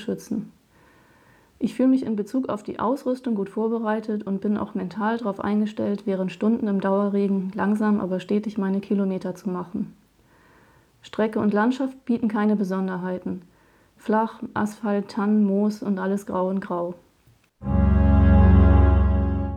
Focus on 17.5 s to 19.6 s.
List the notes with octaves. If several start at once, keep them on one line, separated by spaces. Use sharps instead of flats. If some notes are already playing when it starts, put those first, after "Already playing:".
C#2 F#2 C#4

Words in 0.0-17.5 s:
schützen. Ich fühle mich in Bezug auf die Ausrüstung gut vorbereitet und bin auch mental darauf eingestellt, während Stunden im Dauerregen langsam aber stetig meine Kilometer zu machen. Strecke und Landschaft bieten keine Besonderheiten. Flach, Asphalt, Tannen, Moos und alles grau und grau.